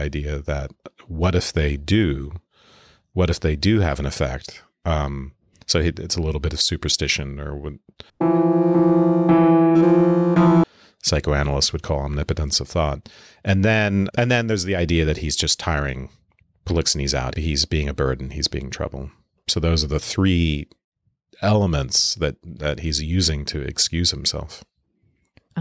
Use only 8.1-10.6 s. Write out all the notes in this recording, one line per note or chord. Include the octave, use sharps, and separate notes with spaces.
E3 F3
E3
E3
E3
F3
E3 F3